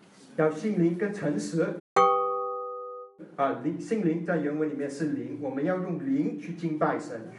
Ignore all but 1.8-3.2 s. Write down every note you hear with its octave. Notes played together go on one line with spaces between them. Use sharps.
G4 B4 G5 C#6 D#6